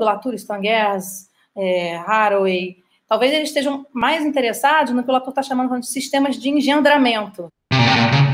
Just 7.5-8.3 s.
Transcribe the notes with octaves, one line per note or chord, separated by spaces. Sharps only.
C3
A#2
C3
A#2
C#3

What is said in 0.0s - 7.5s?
Latour, Stangers, é, Haraway, talvez eles estejam mais interessados no que o Latour está chamando de sistemas de engendramento,